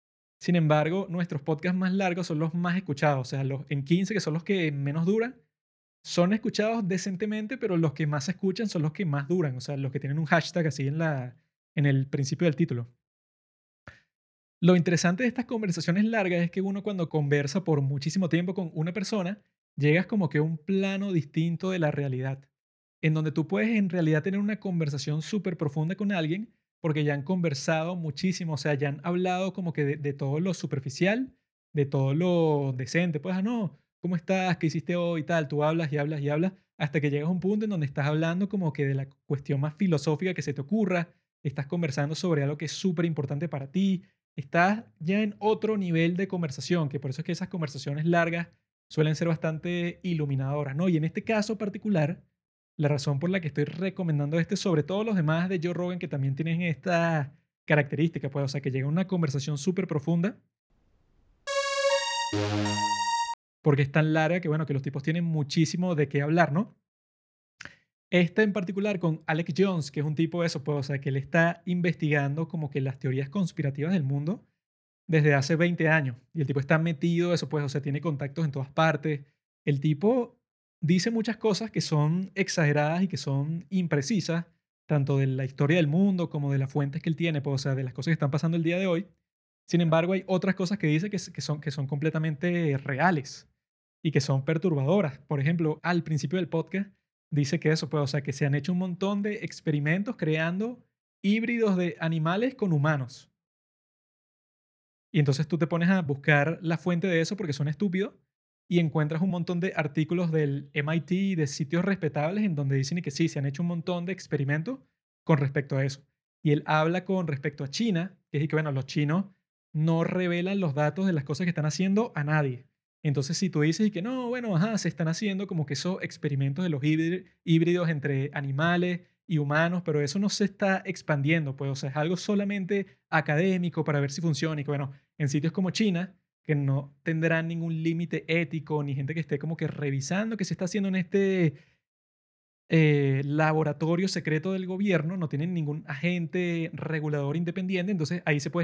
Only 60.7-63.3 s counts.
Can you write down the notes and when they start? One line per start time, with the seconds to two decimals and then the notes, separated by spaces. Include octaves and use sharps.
61.47 C#5
61.90 A#5
62.33 G#2
62.65 A#5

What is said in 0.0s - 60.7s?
Sin embargo, nuestros podcasts más largos son los más escuchados, o sea, los en 15 que son los que menos duran son escuchados decentemente, pero los que más se escuchan son los que más duran, o sea, los que tienen un hashtag así en, la, en el principio del título. Lo interesante de estas conversaciones largas es que uno cuando conversa por muchísimo tiempo con una persona, llegas como que a un plano distinto de la realidad, en donde tú puedes en realidad tener una conversación súper profunda con alguien porque ya han conversado muchísimo, o sea, ya han hablado como que de, todo lo superficial, de todo lo decente, pues, ah, no, ¿cómo estás? ¿Qué hiciste hoy? Tal, tú hablas y hablas y hablas hasta que llegas a un punto en donde estás hablando como que de la cuestión más filosófica que se te ocurra, estás conversando sobre algo que es súper importante para ti, estás ya en otro nivel de conversación, que por eso es que esas conversaciones largas suelen ser bastante iluminadoras, ¿no? Y en este caso particular, la razón por la que estoy recomendando este sobre todo los demás de Joe Rogan que también tienen esta característica, pues, o sea, que llega a una conversación súper profunda,